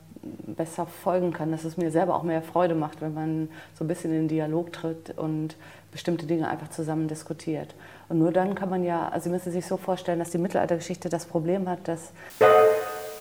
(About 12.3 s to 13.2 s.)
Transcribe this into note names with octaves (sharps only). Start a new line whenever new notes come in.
A4 C5 D#5 F#5